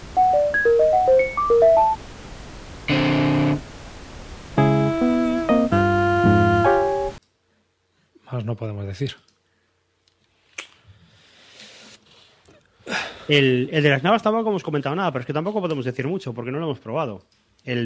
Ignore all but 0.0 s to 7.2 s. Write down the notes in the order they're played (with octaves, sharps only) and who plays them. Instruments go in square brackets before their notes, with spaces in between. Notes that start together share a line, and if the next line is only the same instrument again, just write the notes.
[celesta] F#5
D5
G#6
A#4
D#5
F#5
C5
C#7
D6
A#4
E5
A5
[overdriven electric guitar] D3 C4
[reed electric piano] C#3 G#3 G#4 [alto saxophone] E4
[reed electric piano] B3
A#3 C4 D#5
[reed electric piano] G2 [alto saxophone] F4
[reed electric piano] F2 G#2
G4 C#5 G#5